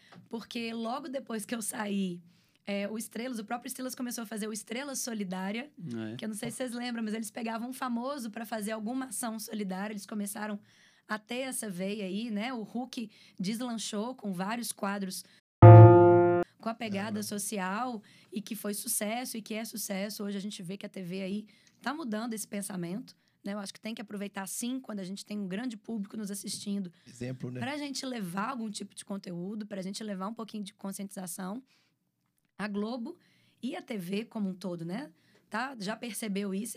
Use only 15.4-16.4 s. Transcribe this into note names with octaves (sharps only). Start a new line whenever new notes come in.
A2 F3